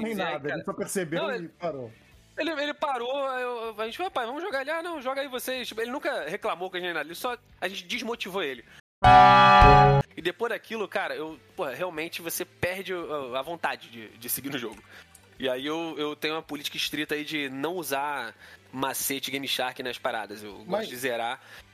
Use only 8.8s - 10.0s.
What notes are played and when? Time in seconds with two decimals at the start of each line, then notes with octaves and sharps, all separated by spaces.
9.04 C3 G3 F#5 G#5
9.61 C#3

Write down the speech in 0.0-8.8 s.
E aí, nada, cara, ele só percebeu Não, e ele- parou. ele, ele parou, aí eu- a gente falou, pai, vamos jogar ele. Ah, não, joga aí vocês. Tipo, ele nunca reclamou com a gente nada, ele só. A gente desmotivou ele.